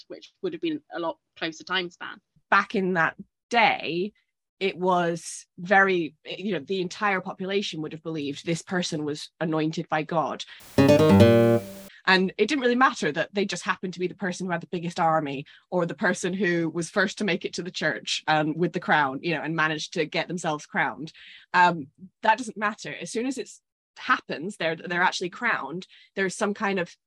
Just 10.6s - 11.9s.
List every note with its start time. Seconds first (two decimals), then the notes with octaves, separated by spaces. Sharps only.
10.78 C#3
10.88 D3
10.99 D#3
11.09 G2
11.20 A#2